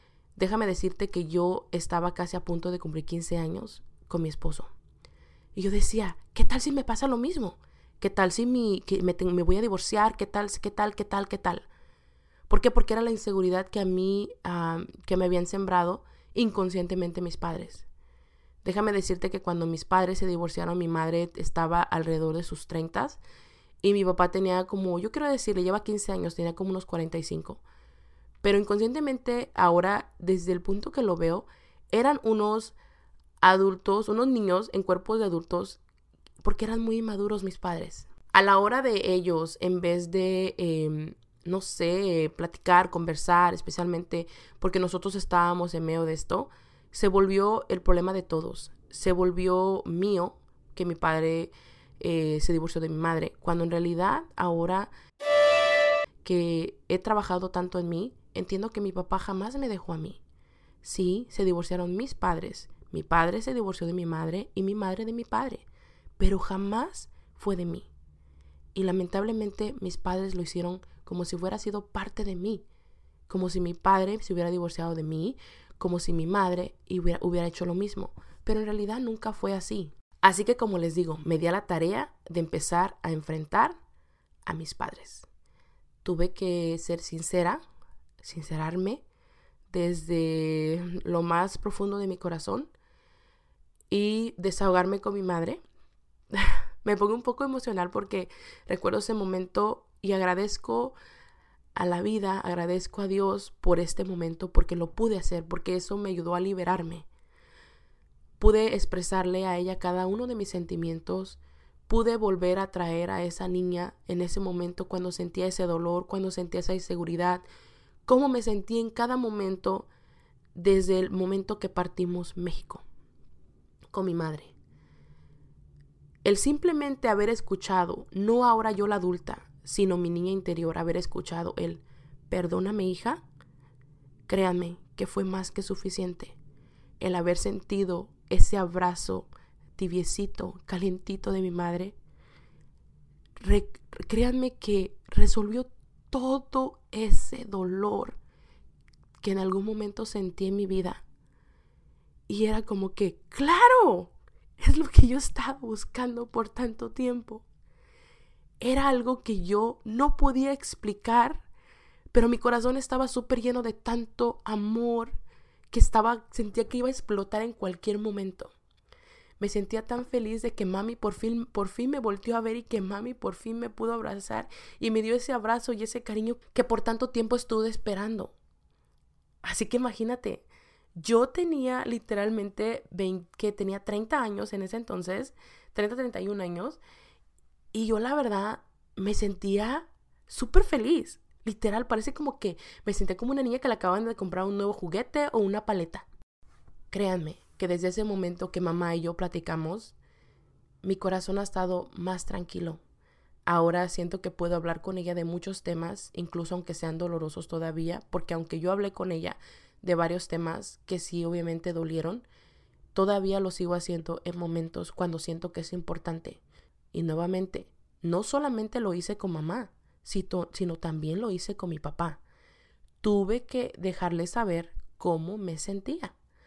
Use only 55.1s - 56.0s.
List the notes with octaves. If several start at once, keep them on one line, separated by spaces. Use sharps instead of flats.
D5 E5